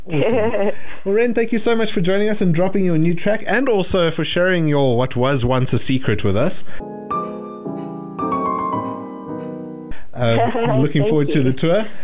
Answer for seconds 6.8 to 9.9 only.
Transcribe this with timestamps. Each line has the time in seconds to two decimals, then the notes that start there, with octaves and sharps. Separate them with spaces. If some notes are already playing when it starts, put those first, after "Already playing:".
Already playing: D3 F3 G#3 B3 G#5
7.11 F3 G#3 B3 D6
7.65 C#3 E3 G3
8.19 F#3 A3 C4 D#4 D6
8.32 C#6
8.46 C6
8.59 C6
8.73 A#2 G3 C4 D#4 B5
9.26 D#3 F#3 B3 D#4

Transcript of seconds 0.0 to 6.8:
Awesome. Well, Ren, thank you so much for joining us and dropping your new track, and also for sharing your what was once a secret with us.